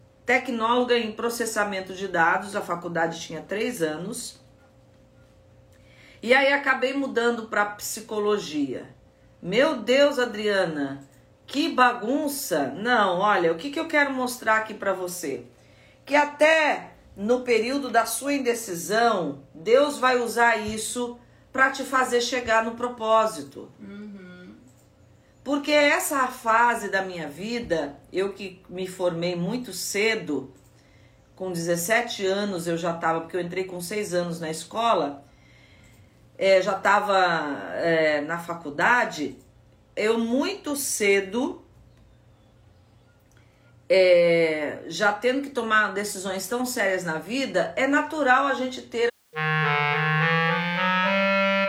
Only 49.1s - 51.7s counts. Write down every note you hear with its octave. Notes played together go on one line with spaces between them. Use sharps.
D#3
D3
D#3
E3
F3
F#3
G3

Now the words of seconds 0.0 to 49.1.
tecnóloga em processamento de dados, a faculdade tinha três anos. E aí acabei mudando para psicologia. Meu Deus, Adriana, que bagunça! Não, olha, o que, que eu quero mostrar aqui para você? Que até no período da sua indecisão, Deus vai usar isso para te fazer chegar no propósito. Hum. Porque essa fase da minha vida, eu que me formei muito cedo, com 17 anos eu já estava, porque eu entrei com 6 anos na escola, é, já estava é, na faculdade, eu muito cedo, é, já tendo que tomar decisões tão sérias na vida, é natural a gente ter